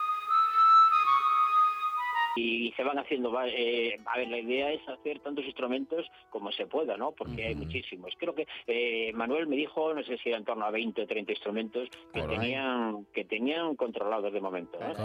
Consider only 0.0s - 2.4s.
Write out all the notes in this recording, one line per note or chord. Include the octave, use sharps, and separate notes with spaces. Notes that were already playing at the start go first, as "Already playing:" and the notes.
Already playing: D#6
E6
D#6
C#6
D#6
B5
A#5